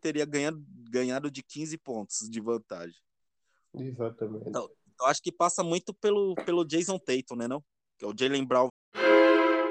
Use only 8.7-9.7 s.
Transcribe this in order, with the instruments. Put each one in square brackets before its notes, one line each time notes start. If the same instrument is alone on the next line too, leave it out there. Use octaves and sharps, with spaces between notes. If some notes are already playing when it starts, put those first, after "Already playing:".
[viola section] E4 F4 G#4 C5